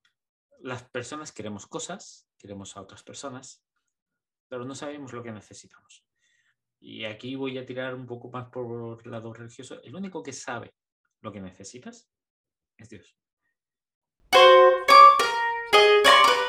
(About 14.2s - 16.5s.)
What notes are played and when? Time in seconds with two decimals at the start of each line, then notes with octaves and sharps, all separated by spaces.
14.33 F#4 C5
14.88 C#5 D6
15.19 A#4
15.73 G#4 D#5
16.04 C#5 D5 A#5 C6
16.24 A#4 B4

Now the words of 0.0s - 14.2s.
las personas queremos cosas, queremos a otras personas, pero no sabemos lo que necesitamos. Y aquí voy a tirar un poco más por el lado religioso. El único que sabe lo que necesitas es Dios.